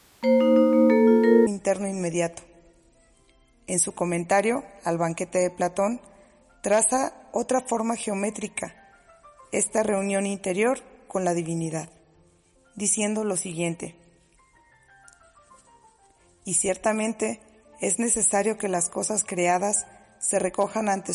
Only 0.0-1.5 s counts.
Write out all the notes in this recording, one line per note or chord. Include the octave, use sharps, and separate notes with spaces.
A#3 C5
D#4
D#4
A#3
A#3 A4
F4
F4 A#4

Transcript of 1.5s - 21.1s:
interno inmediato. En su comentario al banquete de Platón, traza otra forma geométrica, esta reunión interior con la divinidad, diciendo lo siguiente. Y ciertamente es necesario que las cosas creadas se recojan ante